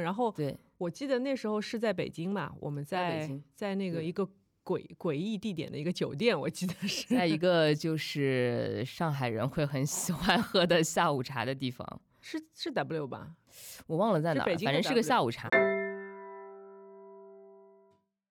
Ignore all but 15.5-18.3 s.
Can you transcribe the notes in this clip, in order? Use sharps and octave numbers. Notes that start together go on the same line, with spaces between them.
G3 E5 A6 C7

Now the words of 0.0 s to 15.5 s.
然后，对我记得那时候是在北京嘛，我们在在那个一个诡诡异地点的一个酒店，我记得是在一个就是上海人会很喜欢喝的下午茶的地方。是是 W 吧？我忘了在哪，反正是个下午茶。